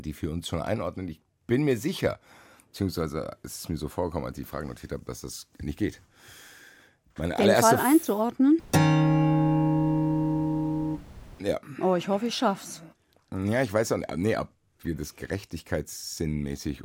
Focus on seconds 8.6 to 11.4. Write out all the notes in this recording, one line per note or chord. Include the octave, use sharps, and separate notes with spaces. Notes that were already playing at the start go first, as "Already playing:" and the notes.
D#3 C#4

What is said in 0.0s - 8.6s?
die für uns schon einordnen. Ich bin mir sicher, beziehungsweise es ist mir so vorgekommen, als ich die Fragen notiert habe, dass das nicht geht. Meine Den Fall einzuordnen?